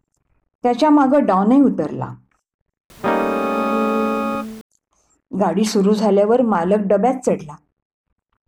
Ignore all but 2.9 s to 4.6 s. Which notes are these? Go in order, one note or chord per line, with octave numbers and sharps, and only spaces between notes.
G3 A3 A#3 C#4 D#4 D#6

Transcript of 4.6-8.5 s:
गाडी सुरू झाल्यावर मालक डब्यात चढला.